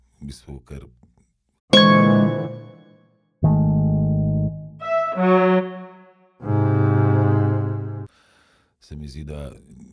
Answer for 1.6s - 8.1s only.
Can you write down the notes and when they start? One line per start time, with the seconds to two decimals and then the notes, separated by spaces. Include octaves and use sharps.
1.73 A#2 D3 E3 G#3 C5 C#6 G#6
3.43 G#1 D#3 G#3 A3
4.82 E5
5.17 F#3
6.44 G#2 C3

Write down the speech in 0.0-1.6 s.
V bistvu, ker